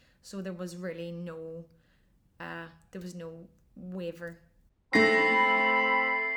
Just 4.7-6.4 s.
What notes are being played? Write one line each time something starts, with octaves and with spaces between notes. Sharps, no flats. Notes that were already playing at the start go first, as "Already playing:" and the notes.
A3 C4 A4 B5 A#6 C7